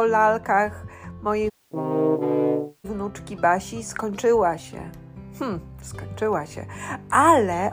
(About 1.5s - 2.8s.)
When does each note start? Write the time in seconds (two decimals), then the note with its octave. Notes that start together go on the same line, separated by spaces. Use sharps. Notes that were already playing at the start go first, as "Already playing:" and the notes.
1.73 C3 D#3
2.17 B2 D3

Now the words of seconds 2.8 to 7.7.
wnuczki Basi skończyła się. Hm, skończyła się, ale